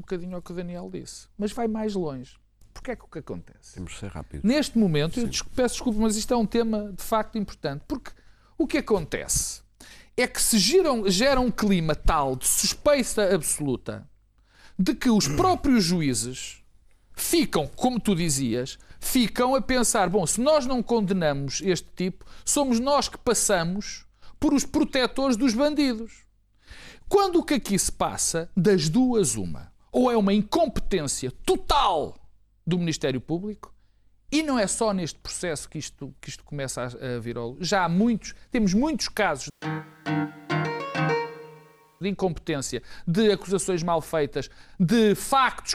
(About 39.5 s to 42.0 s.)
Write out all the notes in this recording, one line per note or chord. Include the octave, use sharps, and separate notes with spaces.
G2 D#3
G2 D#3
G2 D#3 F4
A#4
C#5
F2 D#3 C5
A#4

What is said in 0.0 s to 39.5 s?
bocadinho ao que o Daniel disse. Mas vai mais longe. Porque é que o que acontece? Temos de ser rápidos. Neste momento, eu des- peço desculpa, mas isto é um tema de facto importante. Porque o que acontece é que se geram, gera um clima tal de suspeita absoluta de que os próprios juízes ficam, como tu dizias, ficam a pensar: bom, se nós não condenamos este tipo, somos nós que passamos por os protetores dos bandidos. Quando o que aqui se passa, das duas, uma, ou é uma incompetência total do Ministério Público, e não é só neste processo que isto, que isto começa a, a vir ao... Já há muitos, temos muitos casos